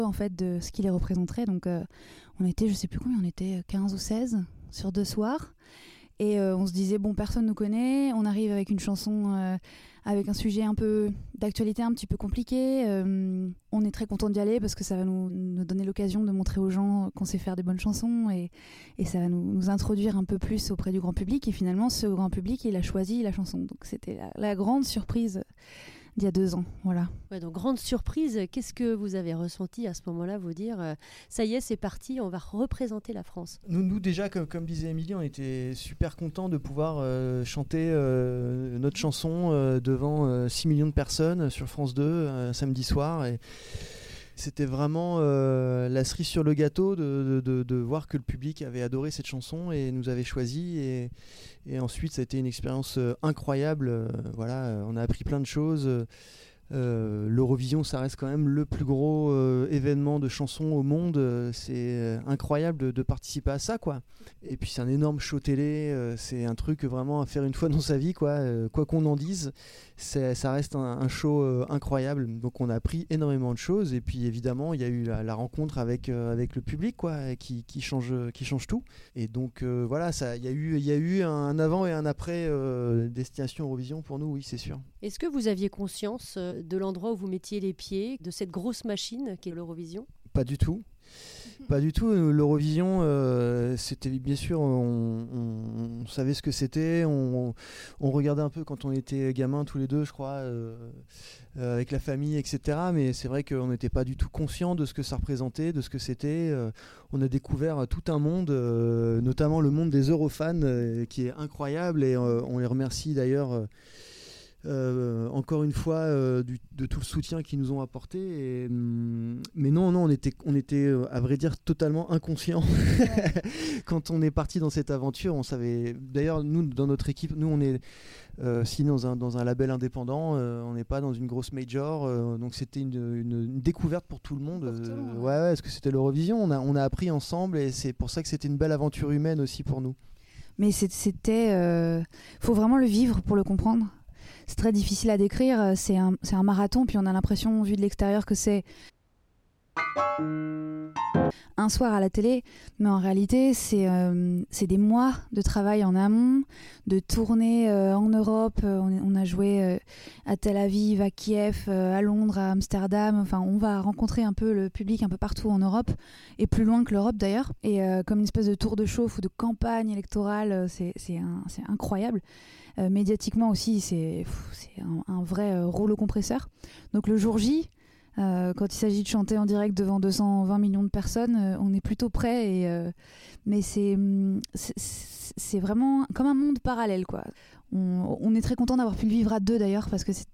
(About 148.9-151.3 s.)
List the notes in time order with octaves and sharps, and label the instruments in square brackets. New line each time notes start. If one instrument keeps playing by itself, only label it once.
[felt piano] D6 D#6 F#6 B6 C7
D5 G#5 C#6 E6
D#3
A5 A#5 C6
F#1 E2 C4 F5 G6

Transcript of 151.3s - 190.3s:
un soir à la télé. Mais en réalité, c'est euh, des mois de travail en amont, de tournées euh, en Europe. Euh, On, a joué à Tel Aviv, à Kiev, à Londres, à Amsterdam. Enfin, on va rencontrer un peu le public un peu partout en Europe, et plus loin que l'Europe d'ailleurs. Et comme une espèce de tour de chauffe ou de campagne électorale, c'est incroyable. Médiatiquement aussi, c'est un, un vrai rouleau compresseur. Donc le jour J, euh, quand il s'agit de chanter en direct devant 220 millions de personnes, euh, on est plutôt prêt. Euh, mais c'est hum, c'est vraiment comme un monde parallèle, quoi. On, on est très content d'avoir pu le vivre à deux d'ailleurs, parce que c'est